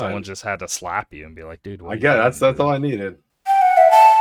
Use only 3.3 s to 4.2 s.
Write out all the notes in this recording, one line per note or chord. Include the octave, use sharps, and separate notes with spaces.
G5
F#5
E5
A5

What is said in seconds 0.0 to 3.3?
Someone just had to slap you and be like, dude, what I you get it. that's doing, that's all? I needed.